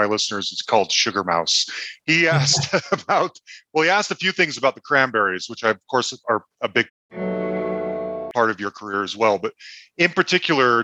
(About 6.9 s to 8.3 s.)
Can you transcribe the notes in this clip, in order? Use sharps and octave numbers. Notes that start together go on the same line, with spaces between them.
D#2 B2 F#3 A3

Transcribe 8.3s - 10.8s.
part of your career as well. But in particular,